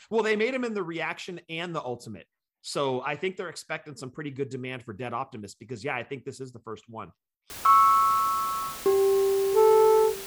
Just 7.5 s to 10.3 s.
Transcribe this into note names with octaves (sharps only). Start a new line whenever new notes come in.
C#6 E6
G4
A4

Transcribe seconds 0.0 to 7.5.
Well, they made him in the reaction and the ultimate. So I think they're expecting some pretty good demand for Dead Optimus because, yeah, I think this is the first one.